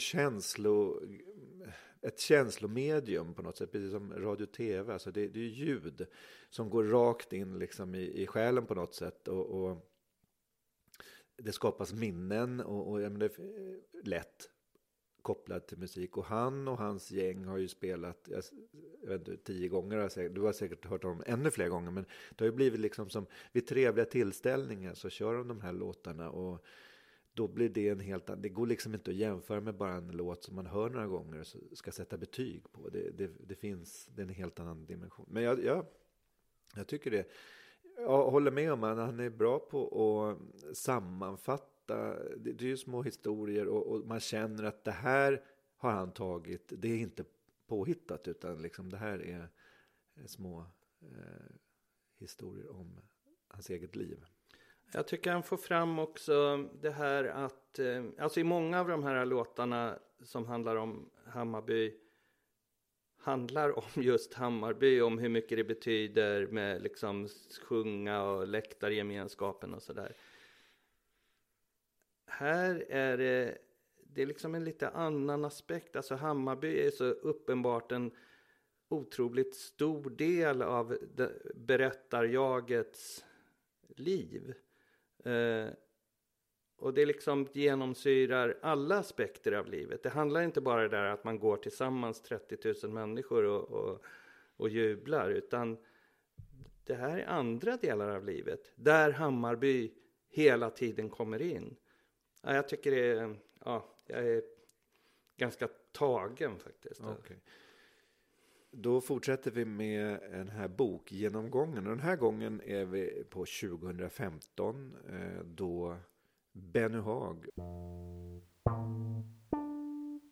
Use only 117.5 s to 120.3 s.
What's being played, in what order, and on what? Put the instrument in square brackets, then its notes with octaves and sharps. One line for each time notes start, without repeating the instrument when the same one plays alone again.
[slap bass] F2
A2 A#3
D4